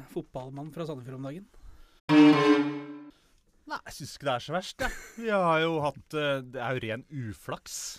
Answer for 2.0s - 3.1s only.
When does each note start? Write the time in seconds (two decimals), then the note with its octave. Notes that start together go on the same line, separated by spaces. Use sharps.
2.09 D3
2.33 C#3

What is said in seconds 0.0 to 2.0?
fotballmann fra Sandefjord om dagen?